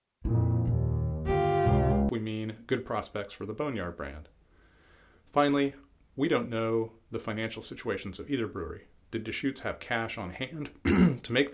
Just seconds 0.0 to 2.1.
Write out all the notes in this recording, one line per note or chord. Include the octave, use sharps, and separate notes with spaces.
F2 A#2 E4 F4
D#2 A#2
G2 D3 F4 G4
C#2 A2 C3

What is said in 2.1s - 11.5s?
we mean good prospects for the Boneyard brand. Finally, we don't know the financial situations of either brewery. Did Deschutes have cash on hand to make